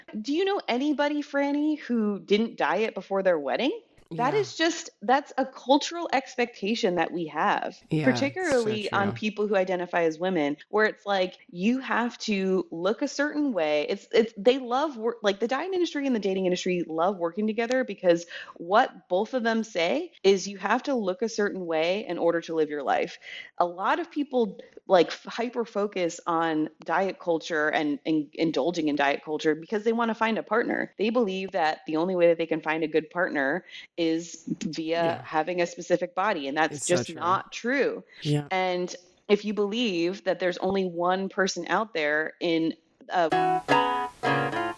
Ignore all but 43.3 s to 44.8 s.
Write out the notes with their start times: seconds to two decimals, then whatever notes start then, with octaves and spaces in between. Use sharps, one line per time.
43.32 E3 F#4
43.68 B3 C#4 G#4 B4 F5 A#5
44.23 A#2 C#3 A#3 B3
44.52 A2 F4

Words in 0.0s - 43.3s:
do you know anybody, Franny, who didn't diet before their wedding? That yeah. is just that's a cultural expectation that we have, yeah, particularly so on people who identify as women, where it's like you have to look a certain way. It's it's they love work like the diet industry and the dating industry love working together because what both of them say is you have to look a certain way in order to live your life. A lot of people like hyper focus on diet culture and, and indulging in diet culture because they want to find a partner. They believe that the only way that they can find a good partner is via Yeah. having a specific body, and that's It's so just true. not true. Yeah. And if you believe that there's only one person out there in a